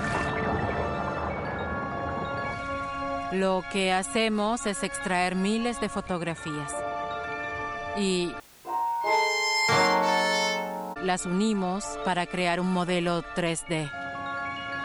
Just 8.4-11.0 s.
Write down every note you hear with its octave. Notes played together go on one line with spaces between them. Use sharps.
C5 F#5 A#5
G#3 A4 C6
F#3 A#3 C4 D#4
A4 F#5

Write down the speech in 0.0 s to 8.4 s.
Lo que hacemos es extraer miles de fotografías y